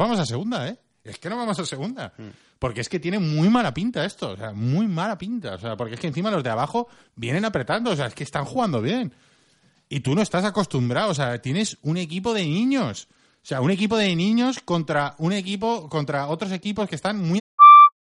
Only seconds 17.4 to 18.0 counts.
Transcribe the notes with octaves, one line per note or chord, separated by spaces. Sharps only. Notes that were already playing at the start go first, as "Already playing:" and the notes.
D6